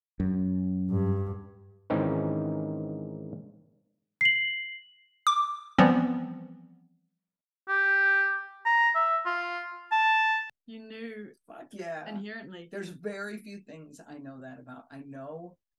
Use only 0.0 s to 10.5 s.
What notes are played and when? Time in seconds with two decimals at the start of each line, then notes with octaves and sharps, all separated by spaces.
0.20 F#2
0.90 G2
1.90 G#2 D#3 E3 C4 C#4 D#4
4.21 C7 F#7
5.27 D6
5.78 E3 F3 G3 B3 C4
7.68 G4
8.66 A#5
8.95 E5
9.26 F4
9.92 A5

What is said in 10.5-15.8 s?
You knew Fuck yeah. inherently. There's very few things I know that about. I know